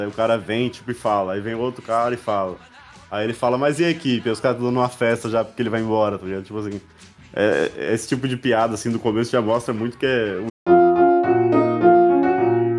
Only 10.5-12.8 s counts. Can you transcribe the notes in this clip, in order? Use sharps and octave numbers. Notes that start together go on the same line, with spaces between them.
F2 F4
C#4 F4
A#2 F#4
A#3 D#4
F3 F4
C#4
F#4
A#2